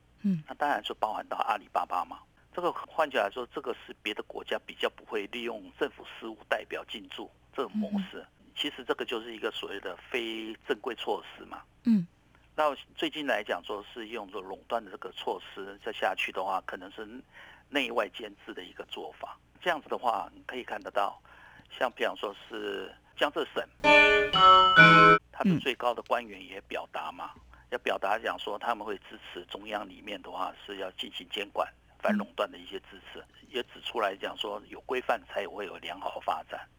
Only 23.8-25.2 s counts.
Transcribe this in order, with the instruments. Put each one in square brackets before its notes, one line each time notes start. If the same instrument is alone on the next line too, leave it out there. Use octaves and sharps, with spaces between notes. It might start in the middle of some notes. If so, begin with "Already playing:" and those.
[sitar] G#3 D4
[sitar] F#3 [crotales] E6 F#7
[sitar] E3 G#3 D#4 [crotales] F#6 C#7 D7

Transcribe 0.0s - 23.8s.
嗯，那当然就包含到阿里巴巴嘛。这个换句话来说，这个是别的国家比较不会利用政府事务代表进驻这种模式。其实这个就是一个所谓的非正规措施嘛。嗯，那最近来讲，说是用这垄断的这个措施再下去的话，可能是内外兼治的一个做法。这样子的话，你可以看得到，像比方说是江浙省。